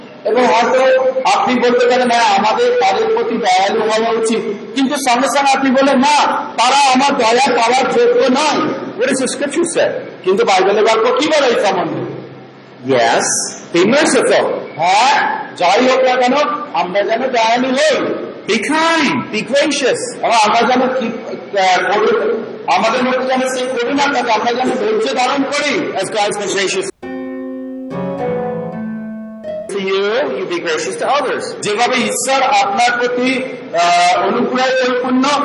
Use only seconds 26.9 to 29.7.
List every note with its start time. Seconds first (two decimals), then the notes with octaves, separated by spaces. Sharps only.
27.02 C4 F#4 G5
27.90 C#3 E3 F#3 G#3 C#4 G4
28.18 A2 E3 F3 G#4 B4 F#5
28.72 A3
29.44 D#5 E5